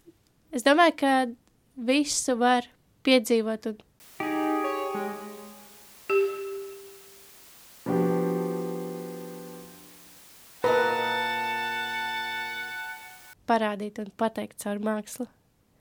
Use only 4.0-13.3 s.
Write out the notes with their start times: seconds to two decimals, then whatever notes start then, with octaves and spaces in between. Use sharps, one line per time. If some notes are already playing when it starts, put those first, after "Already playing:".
4.20 D#4 G4 G#4
4.64 C#5
4.95 G#3
6.10 G4
7.86 F3 B3 D4 F#4 G4
10.64 A#2 A#4 B4 D#5 F#5 A5